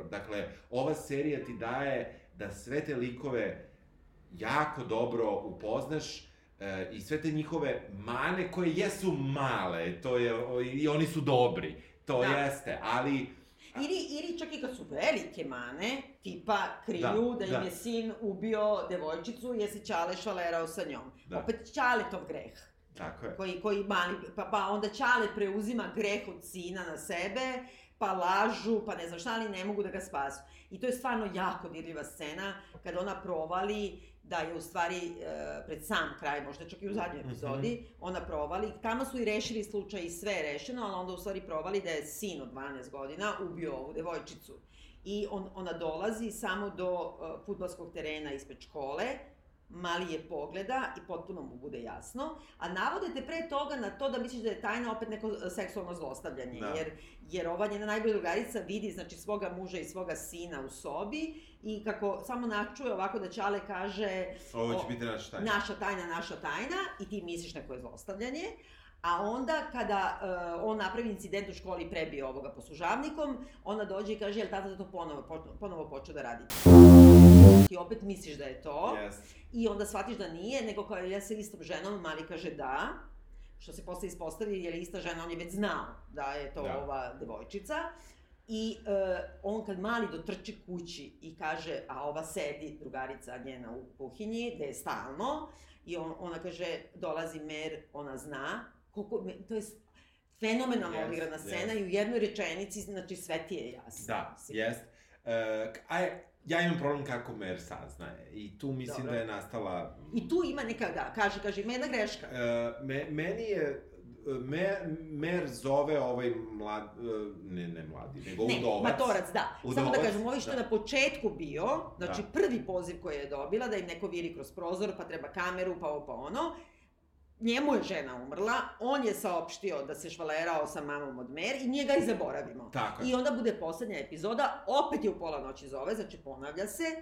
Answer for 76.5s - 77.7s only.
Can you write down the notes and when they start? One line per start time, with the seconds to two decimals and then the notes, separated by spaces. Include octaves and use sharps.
76.66 F2
77.31 F2
77.41 G2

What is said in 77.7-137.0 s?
Ti opet misliš da je to, Yes. i onda shvatiš da nije, nego kao ja sa istom ženom, mali kaže da, što se posle ispostavi, jer je ista žena, on je već znao da je to Da. ova devojčica. I uh, on kad mali dotrči kući i kaže, a ova sedi, drugarica njena u kuhinji, gde je stalno, i on, ona kaže, dolazi mer, ona zna, koliko, to je fenomenalno Jest, odigrana scena jest. i u jednoj rečenici, znači sve ti je jasno. Da, jest. K- a ja imam problem kako Mer saznaje. I tu mislim Dobro. da je nastala... I tu ima neka, da, kaže, kaže, ima jedna greška. E, me, meni je... Me, mer zove ovaj mlad... e, Ne, ne mladi, nego Ne, udovac. matorac, da. Samo da Udovac, kažem, ovaj što je da. na početku bio, znači Da. prvi poziv koji je dobila, da im neko viri kroz prozor, pa treba kameru, pa ovo, pa ono, njemu je žena umrla, on je saopštio da se švalerao sa mamom od mer i njega i zaboravimo. Tako je. I onda bude poslednja epizoda, opet je u pola noći zove, znači ponavlja se,